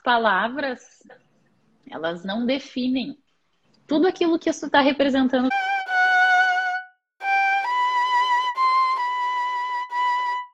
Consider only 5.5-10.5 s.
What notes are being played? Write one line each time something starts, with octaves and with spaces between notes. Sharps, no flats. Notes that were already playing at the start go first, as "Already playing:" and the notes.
Already playing: G5
F#5
G5
B5
C6
B5
B5